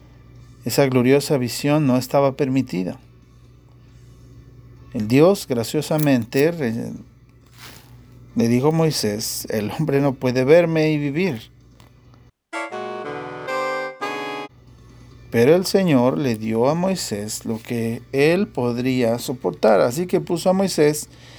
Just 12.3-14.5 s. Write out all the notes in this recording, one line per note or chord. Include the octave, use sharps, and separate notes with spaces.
E4 A4 C#5 D5 E5 F5
A#2 G#3 F#4
E2 B2 D3
D3 B3 G4 C5
B2 D3 C#4 D#4 G#4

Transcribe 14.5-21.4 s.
Pero el Señor le dio a Moisés lo que él podría soportar. Así que puso a Moisés